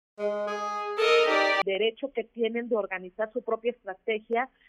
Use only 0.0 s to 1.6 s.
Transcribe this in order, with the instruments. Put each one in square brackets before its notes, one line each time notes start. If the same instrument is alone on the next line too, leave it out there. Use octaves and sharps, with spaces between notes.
[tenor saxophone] G#3
G#4
[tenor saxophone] A4 [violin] A#4 D#5
[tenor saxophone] D#4 [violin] G4 D5